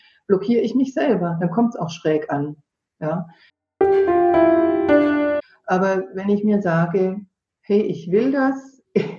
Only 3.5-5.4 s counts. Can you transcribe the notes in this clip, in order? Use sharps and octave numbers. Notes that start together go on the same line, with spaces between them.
G4
F4
E4
D4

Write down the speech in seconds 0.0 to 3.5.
blockiere ich mich selber. Dann kommt es auch schräg an. Ja.